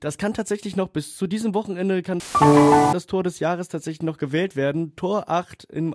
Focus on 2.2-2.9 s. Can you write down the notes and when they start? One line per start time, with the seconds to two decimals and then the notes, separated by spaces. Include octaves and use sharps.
2.35 D6
2.41 D3 A5 C#6
2.56 G#5 B5
2.72 F#5 A5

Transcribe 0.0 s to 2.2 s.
das kann tatsächlich noch bis zu diesem Wochenende kann